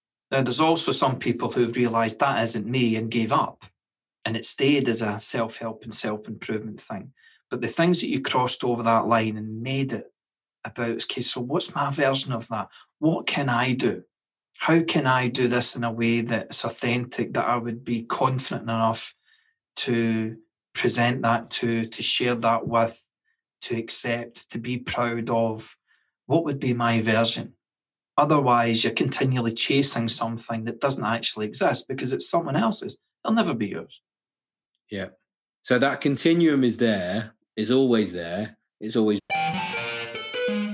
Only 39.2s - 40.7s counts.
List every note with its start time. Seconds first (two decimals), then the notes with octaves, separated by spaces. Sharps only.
39.31 E3 G5
39.54 F#3 A5
39.73 A#4 D5
40.15 A4
40.35 B4
40.48 G#3